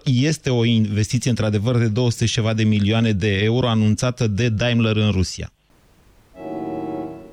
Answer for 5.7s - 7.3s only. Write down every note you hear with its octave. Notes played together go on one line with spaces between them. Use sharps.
D#2 A2 D#3 F#3 C#4 E5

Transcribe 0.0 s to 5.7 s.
Este o investiție într-adevăr de 200 și ceva de milioane de euro anunțată de Daimler în Rusia.